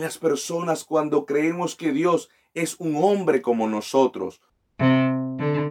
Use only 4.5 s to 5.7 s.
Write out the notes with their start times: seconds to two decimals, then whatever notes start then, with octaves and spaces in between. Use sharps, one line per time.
4.79 C3
5.39 D3